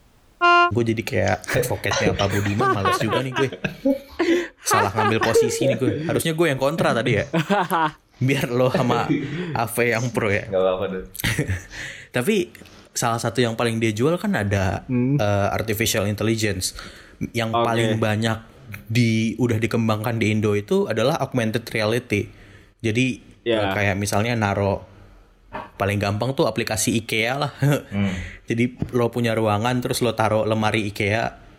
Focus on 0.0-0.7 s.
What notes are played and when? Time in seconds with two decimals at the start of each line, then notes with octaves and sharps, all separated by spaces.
0.42 F4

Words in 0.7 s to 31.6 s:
gue jadi kayak advocate-nya Pak Budiman males juga nih gue. Salah ngambil posisi nih gue. Harusnya gue yang kontra tadi ya. Biar lo sama Ave yang pro ya. nggak apa-apa deh Tapi salah satu yang paling dia jual kan ada Hmm. eh, artificial intelligence. Yang Oke. paling banyak di udah dikembangkan di Indo itu adalah augmented reality. Jadi Ya. eh, kayak misalnya naro paling gampang tuh aplikasi IKEA lah. Hmm. Jadi lo punya ruangan terus lo taruh lemari IKEA